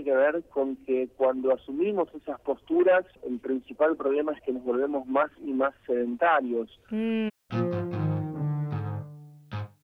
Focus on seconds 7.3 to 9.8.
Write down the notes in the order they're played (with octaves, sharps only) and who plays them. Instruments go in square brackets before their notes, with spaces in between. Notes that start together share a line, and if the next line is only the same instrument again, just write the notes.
[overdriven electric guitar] A#2 [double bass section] F3
[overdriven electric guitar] G#2
[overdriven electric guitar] G#2 [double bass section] D#3
[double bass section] D3
[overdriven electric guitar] G#2
G#2